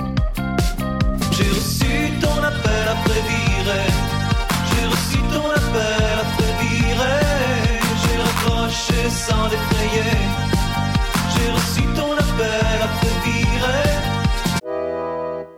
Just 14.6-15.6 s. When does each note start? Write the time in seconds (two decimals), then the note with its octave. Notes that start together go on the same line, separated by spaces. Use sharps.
14.64 E2 E3 E4 G4 B4 D#5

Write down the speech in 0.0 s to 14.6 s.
J'ai raccroché sans défrayer. J'ai reçu ton appel après virée.